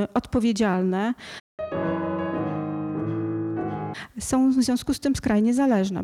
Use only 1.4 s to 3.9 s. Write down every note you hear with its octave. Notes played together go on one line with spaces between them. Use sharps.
D#5
F#2 E3 C#5
B4
C#5
D#5
C#5
G#2 D#3 D#5
A2 E3
G#2 D#3 F#4
G#4